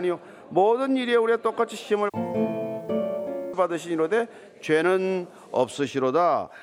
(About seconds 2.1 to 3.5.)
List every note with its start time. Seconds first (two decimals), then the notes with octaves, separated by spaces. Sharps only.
2.14 F3 A#3 F#5 A5
2.34 C3 E3 A3
2.89 F#3 G3 A3 D5
3.26 C#4 F4